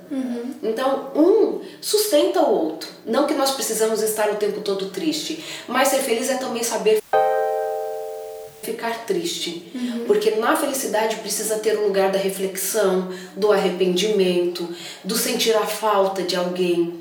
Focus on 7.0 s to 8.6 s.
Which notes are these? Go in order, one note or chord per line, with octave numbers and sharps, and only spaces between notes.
A4 C5 D#5 G5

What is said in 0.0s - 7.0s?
Uhum. Então, um sustenta o outro. Não que nós precisamos estar o tempo todo triste, mas ser feliz é também saber